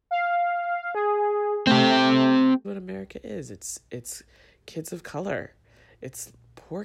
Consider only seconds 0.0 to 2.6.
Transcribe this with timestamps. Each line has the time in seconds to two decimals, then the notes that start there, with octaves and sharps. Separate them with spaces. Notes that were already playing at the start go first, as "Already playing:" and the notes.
0.11 F5
0.95 G#4
1.67 A3 C4 G4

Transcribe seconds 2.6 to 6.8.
what America is. It's it's kids of color it's poor